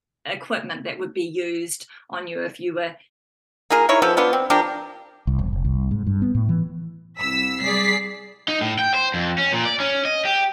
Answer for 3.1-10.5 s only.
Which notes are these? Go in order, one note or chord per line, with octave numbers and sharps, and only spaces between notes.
A#3 F4 G#4 A#4
D#4 E4 C#5
F3 B3 A4
B3 D4 F4
C4
F3 D4 G4 A#4
C2
E1
F1
C2
G#2
G2
B3
A2
E3
C2 E6 B6
G3 G#4 D5 B6 C7
D#4
A2
G5
C5
F2
C#4
A#2
D5
C#4
D#5
G4